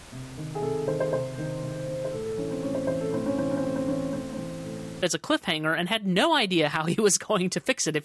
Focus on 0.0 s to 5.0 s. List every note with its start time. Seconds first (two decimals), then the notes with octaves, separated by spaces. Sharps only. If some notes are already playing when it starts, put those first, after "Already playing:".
0.12 C3
0.37 D#3
0.55 G#4
0.62 C3 A4
0.87 D#3 C5
1.00 C5
1.12 C3 C5
1.38 D#3
1.63 C3
1.88 D#3
2.05 C5
2.12 A2 A4
2.25 A4
2.37 E3 C#4
2.51 C4
2.63 A2 C#4
2.75 C5
2.87 E3 C5
3.01 A4
3.12 A2 C4
3.26 C#4
3.38 E3 C4
3.51 C#4
3.57 C4
3.63 A2 C#4
3.76 C4
3.88 E3 C#4
4.13 A2 C4
4.33 C4
4.38 E3
4.64 A2